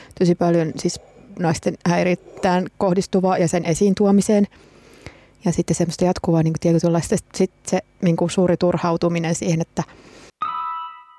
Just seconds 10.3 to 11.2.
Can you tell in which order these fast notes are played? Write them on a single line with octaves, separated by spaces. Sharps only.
D#6 E6 B5